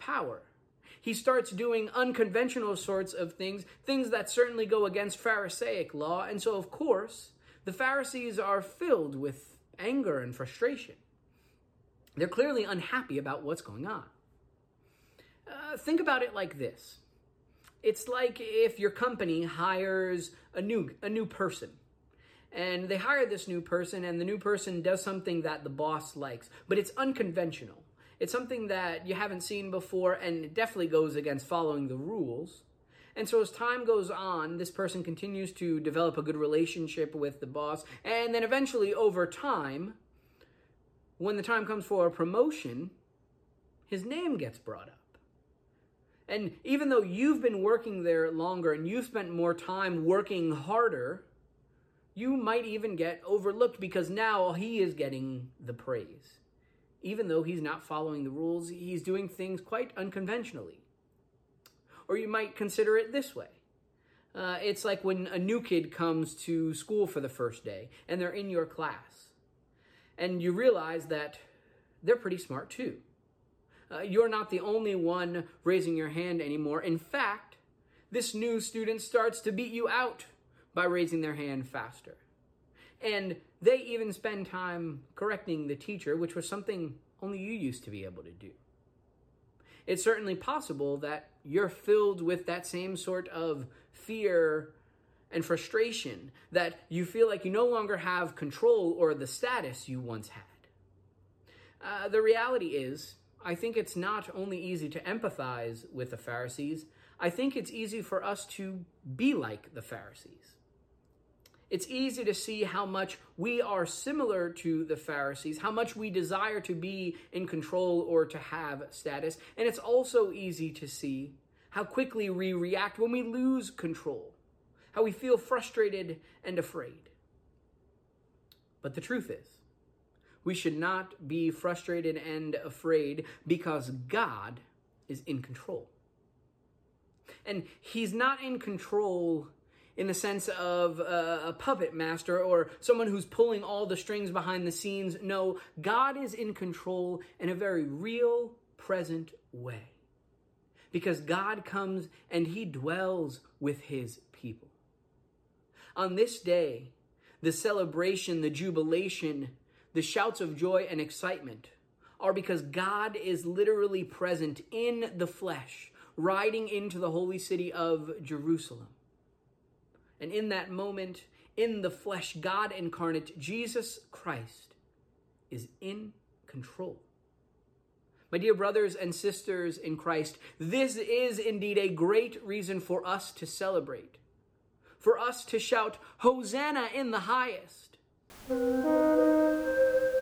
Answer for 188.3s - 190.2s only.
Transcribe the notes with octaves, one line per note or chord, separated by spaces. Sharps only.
C4 B4 C5
C5
D#4
B4
D#4 C5